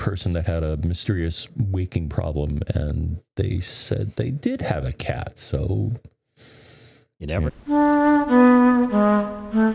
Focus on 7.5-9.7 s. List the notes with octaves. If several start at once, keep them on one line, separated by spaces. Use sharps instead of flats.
D4
B3
G#3
A3